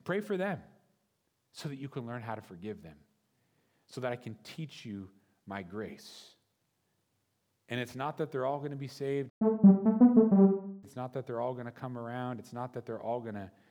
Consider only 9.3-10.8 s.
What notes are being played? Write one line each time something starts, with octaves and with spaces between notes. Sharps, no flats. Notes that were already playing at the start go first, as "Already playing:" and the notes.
A3
G3
A3
B3
A3
G3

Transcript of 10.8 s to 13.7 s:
It's not that they're all going to come around. It's not that they're all going to